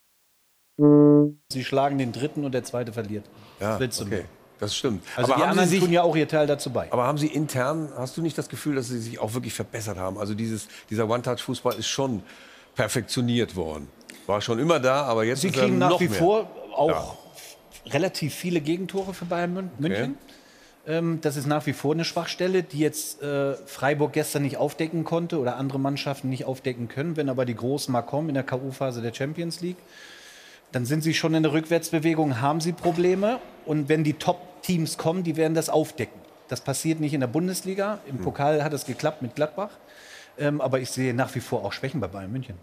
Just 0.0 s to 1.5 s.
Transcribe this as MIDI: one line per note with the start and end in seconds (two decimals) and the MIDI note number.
0.80 1.23 50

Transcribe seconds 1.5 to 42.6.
Sie schlagen den dritten und der zweite verliert. Ja, willst du okay. mehr? Das stimmt. Also die haben anderen sich, tun ja auch ihr Teil dazu bei. aber haben Sie intern, hast du nicht das Gefühl, dass Sie sich auch wirklich verbessert haben? Also dieses, dieser One-Touch-Fußball ist schon perfektioniert worden. War schon immer da, aber jetzt Sie ist er kriegen nach wie mehr. vor auch Ja. relativ viele Gegentore für Bayern Mün- München. Ähm, das ist nach wie vor eine Schwachstelle, die jetzt äh, Freiburg gestern nicht aufdecken konnte oder andere Mannschaften nicht aufdecken können. Wenn aber die Großen mal kommen in der K.O.-Phase der Champions League, dann sind sie schon in der Rückwärtsbewegung, haben sie Probleme. Und wenn die Top-Teams kommen, die werden das aufdecken. Das passiert nicht in der Bundesliga. Im Pokal hat es geklappt mit Gladbach. Ähm, aber ich sehe nach wie vor auch Schwächen bei Bayern München.